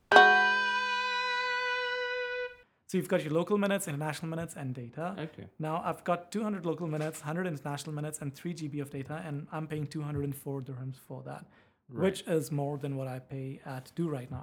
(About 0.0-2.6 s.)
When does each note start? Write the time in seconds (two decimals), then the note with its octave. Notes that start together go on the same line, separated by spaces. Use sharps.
0.12 G#3 F#4 B4 G6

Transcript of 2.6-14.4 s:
So you've got your local minutes, international minutes, and data. okay, Now I've got 200 local minutes, 100 international minutes, and 3 GB of data, and I'm paying 204 dirhams for that, which is more than what I pay at Du right now.